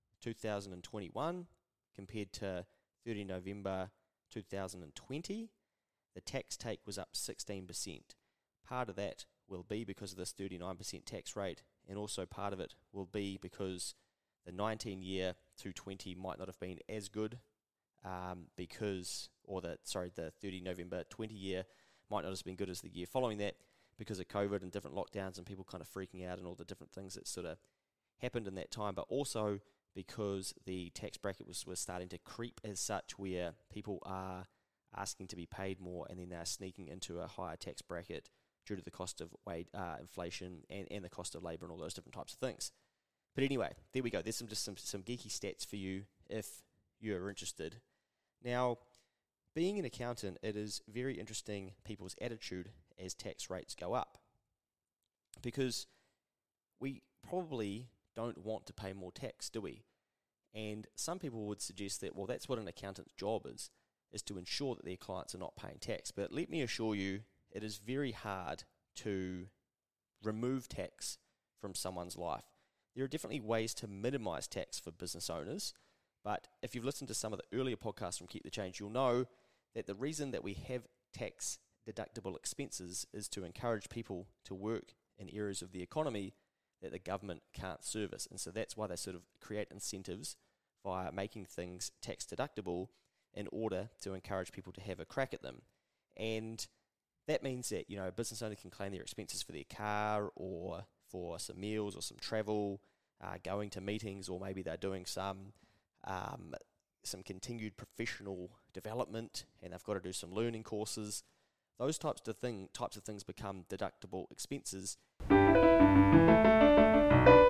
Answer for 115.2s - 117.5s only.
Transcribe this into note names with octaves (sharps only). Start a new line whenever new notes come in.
G2 G4
E4
B4
E4
G2
G2
E3
A3
A3
D4
A3
D4
B1
D4 B4